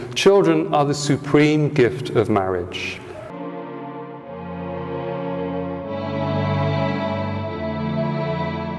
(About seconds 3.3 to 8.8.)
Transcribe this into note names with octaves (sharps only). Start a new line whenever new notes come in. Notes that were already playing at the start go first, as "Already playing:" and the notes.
Already playing: C#3 F3 A#3 D4
F2 C#3 F3 A#3 C#4
G2 D3 A3 C#4 E4
F2 D3 A3 E4